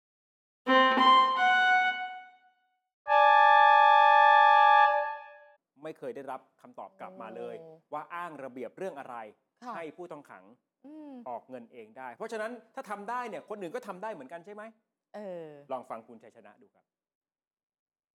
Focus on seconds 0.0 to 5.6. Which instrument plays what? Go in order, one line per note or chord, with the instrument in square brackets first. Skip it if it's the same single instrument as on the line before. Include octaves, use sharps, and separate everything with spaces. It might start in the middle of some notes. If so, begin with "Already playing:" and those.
[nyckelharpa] C4
C6
F#5
[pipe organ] D5 G#5 A5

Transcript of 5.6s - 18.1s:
ไม่เคยได้รับคำตอบกลับมาเลยโอ้ว่าอ้างระเบียบเรื่องอะไรค่ะให้ผู้ต้องขังอืมออกเงินเองได้ เพราะฉะนั้นถ้าทำได้เนี่ยคนอื่นก็ทำได้เหมือนกันใช่ไหมเออลองฟังคุณชัยชนะดูครับ